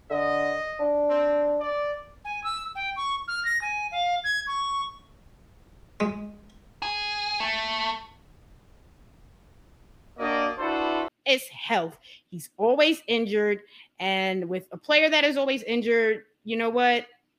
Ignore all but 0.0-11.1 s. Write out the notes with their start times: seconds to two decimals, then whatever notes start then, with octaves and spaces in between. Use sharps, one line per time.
0.10 D3 D#5
0.79 D4
1.09 C4
1.60 D5
2.25 G#5
2.44 E6
2.75 G5
2.96 C#6
3.28 F6
3.45 A#6
3.62 G#5
3.92 F5
4.24 G#6
4.47 C#6
6.00 G#3
6.82 G#4
7.40 A3
10.19 A#3 D4 F#4 D5 D#5
10.59 D4 E4 F#4 A4 B4 C5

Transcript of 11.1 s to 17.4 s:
is health. He's always injured. And with a player that is always injured, you know what?